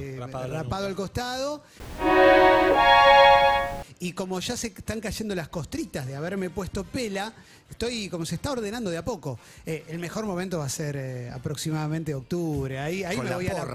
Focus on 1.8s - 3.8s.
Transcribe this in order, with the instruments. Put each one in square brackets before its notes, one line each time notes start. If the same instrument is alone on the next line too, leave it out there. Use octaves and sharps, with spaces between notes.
[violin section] D#4 E4 F#4 C#5
C#5 F5 G#5 A#5 C#6